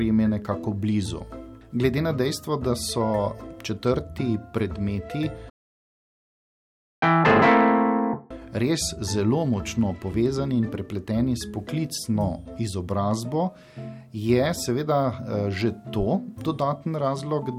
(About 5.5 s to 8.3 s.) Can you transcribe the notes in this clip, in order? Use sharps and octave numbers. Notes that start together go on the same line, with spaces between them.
E3 G5
G1 A2 G#4 C5 A5
A3 A#3 C4 E4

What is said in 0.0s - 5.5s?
jim je nekako blizu. Glede na dejstvo, da so četrti predmeti